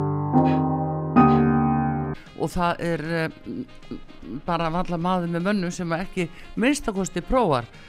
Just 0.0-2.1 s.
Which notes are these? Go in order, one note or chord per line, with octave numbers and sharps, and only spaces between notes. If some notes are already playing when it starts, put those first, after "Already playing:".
Already playing: G2 D3
F2 D#3
D#2 D3 D#6